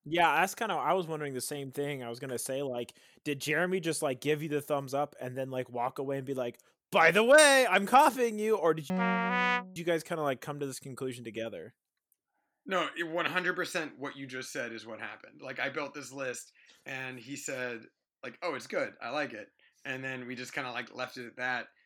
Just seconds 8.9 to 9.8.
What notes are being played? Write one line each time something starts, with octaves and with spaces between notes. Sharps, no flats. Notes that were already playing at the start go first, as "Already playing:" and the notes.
Already playing: F#3
A#3
B3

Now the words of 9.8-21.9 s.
you guys kind of like come to this conclusion together? No, 100% what you just said is what happened. Like I built this list and he said like, "Oh, it's good. I like it." And then we just kind of like left it at that.